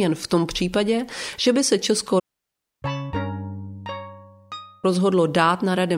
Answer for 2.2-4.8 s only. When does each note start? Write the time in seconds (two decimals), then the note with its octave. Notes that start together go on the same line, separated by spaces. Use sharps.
2.84 C#3 C#5 A5 B5
3.13 G2 C#4 A#4 A#5
3.86 C#5 A#5
4.52 D#6